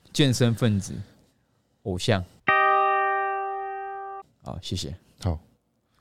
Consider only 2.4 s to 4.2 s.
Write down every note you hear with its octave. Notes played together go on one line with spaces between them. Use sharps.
G4 D#5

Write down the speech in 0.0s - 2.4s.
健身分子、偶像